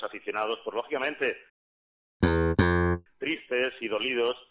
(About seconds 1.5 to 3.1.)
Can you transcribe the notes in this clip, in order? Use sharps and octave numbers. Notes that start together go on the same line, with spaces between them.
E2
F2